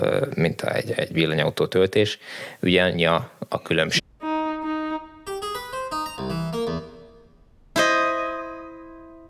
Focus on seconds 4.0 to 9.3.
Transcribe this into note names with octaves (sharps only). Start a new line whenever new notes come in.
D#4
D#4
G4
G#4
B4
C5
D#4
A#5
C2
E3
A#3
E2
E4 C5 D#5